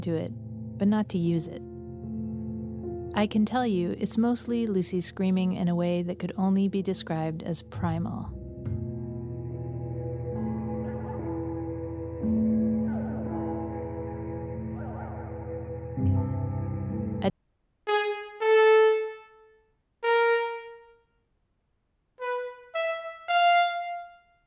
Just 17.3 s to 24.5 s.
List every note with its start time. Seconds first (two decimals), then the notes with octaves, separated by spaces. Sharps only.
17.87 G#4
18.41 A4
20.03 A#4
22.20 B4
22.75 E5
23.29 F5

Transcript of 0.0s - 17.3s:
to it, but not to use it. I can tell you it's mostly Lucy screaming in a way that could only be described as primal. A